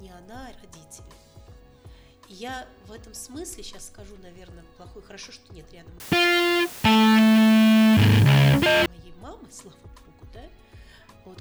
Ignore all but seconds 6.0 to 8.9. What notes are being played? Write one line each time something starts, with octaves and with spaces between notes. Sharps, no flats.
F4
A3 A5
G#2 A#3
C#2
F4 D#5